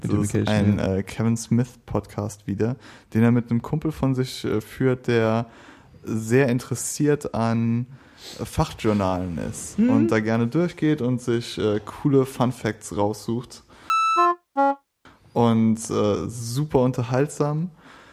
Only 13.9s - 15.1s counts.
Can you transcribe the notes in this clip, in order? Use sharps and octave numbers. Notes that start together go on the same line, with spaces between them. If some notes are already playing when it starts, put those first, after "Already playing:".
Already playing: E6
F4
C#4